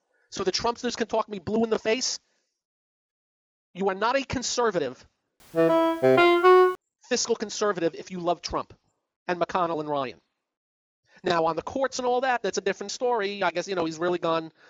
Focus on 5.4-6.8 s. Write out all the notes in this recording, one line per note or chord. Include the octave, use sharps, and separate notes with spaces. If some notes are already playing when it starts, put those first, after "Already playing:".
E3
E4
C3
F4
F#4